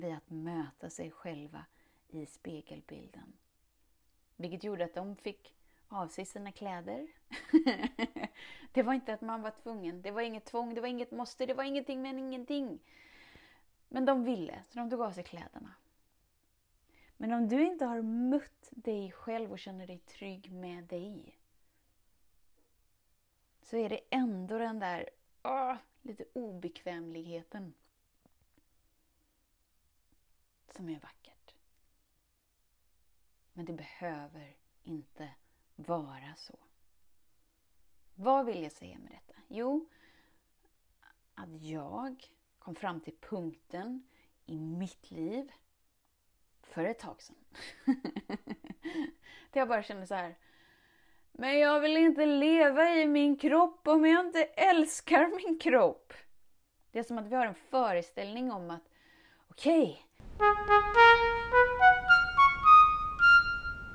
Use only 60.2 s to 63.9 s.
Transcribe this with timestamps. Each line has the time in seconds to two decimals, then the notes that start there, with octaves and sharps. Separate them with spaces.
60.41 G#4
60.69 G#4
60.97 A#4
61.53 B4
61.81 F#5
62.09 F6
62.38 C#6
62.65 D#6
63.21 F6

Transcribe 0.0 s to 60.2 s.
vid att möta sig själva i spegelbilden. Vilket gjorde att de fick av sig sina kläder. det var inte att man var tvungen, det var inget tvång, det var inget måste, det var ingenting men ingenting. Men de ville, så de tog av sig kläderna. Men om du inte har mött dig själv och känner dig trygg med dig så är det ändå den där åh, lite obekvämligheten som är vackert. Men det behöver inte vara så. Vad vill jag säga med detta? Jo, att jag kom fram till punkten i mitt liv för ett tag sedan. Där jag bara kände så här. Men jag vill inte leva i min kropp om jag inte älskar min kropp. Det är som att vi har en föreställning om att okej, okay,